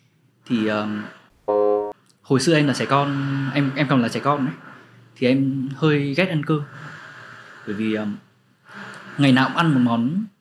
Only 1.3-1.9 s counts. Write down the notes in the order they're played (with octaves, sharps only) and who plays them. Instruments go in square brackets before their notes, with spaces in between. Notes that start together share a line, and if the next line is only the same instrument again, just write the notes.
[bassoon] G#2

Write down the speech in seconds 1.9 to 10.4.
hồi xưa em là trẻ con em em còn là trẻ con đấy thì em hơi ghét ăn cơm. Bởi vì um, ngày nào cũng ăn một món